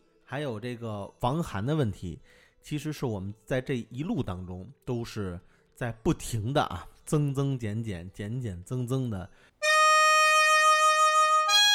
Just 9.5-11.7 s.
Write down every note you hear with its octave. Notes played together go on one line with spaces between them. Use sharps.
D#5
G#5